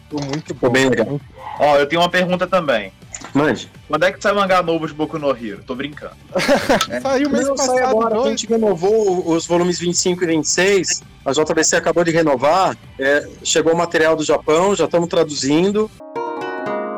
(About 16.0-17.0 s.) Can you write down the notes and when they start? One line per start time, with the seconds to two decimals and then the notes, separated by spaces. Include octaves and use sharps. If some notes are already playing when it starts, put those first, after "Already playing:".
Already playing: C#4 D#4
16.15 F4 A#4
16.26 D#4
16.37 C#4 F#4
16.47 D#4
16.58 C4
16.66 G#3 A#3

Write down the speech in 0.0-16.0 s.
Ficou muito Ficou bom. bem legal. Ó, eu tenho uma pergunta também. Mande. Quando é que sai mangá novo de Boku no Hero? Tô brincando. Saiu mês Não, sai passado, agora. A dois. gente renovou os volumes 25 e 26. A JBC acabou de renovar. é, chegou o material do Japão, já estamos traduzindo.